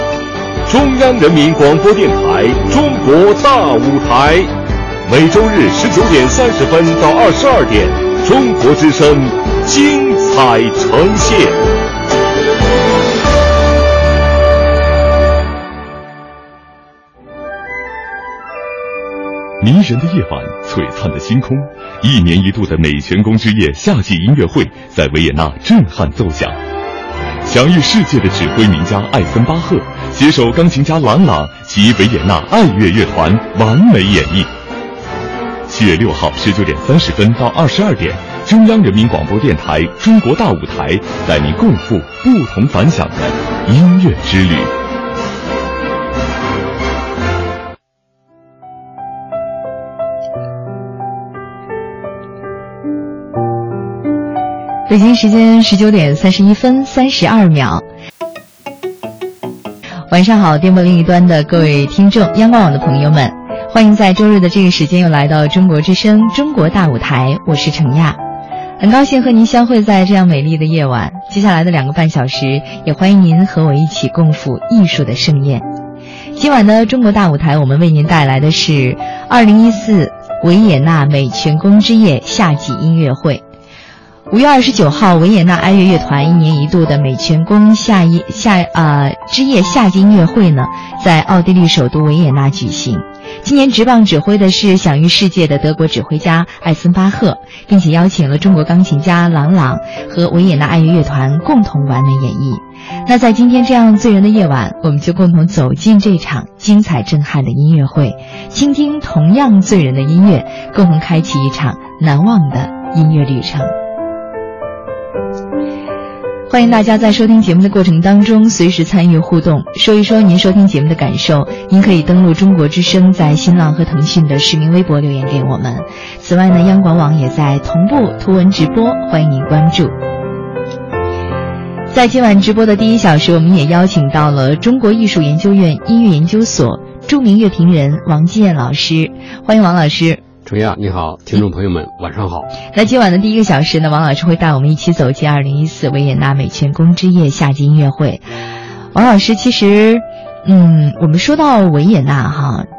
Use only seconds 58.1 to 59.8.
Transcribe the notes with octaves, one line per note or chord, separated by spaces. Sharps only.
E4
D#5
C#4
F#4
A2
F#4
B1
G#2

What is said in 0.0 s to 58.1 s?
中央人民广播电台《中国大舞台》，每周日十九点三十分到二十二点，中国之声精彩呈现。迷人的夜晚，璀璨的星空，一年一度的美泉宫之夜夏季音乐会在维也纳震撼奏响。享誉世界的指挥名家艾森巴赫携手钢琴家郎朗及维也纳爱乐乐团完美演绎。七月六号十九点三十分到二十二点，中央人民广播电台《中国大舞台》带你共赴不同凡响的音乐之旅。北京时间十九点三十一分三十二秒，